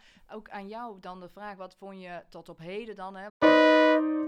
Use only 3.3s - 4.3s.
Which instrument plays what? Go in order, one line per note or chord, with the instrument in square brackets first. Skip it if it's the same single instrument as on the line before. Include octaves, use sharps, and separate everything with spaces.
[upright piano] D#4 C5 D5 [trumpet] B4 [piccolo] D#5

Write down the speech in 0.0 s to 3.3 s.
ook aan jou dan de vraag, wat vond je tot op heden dan, hè?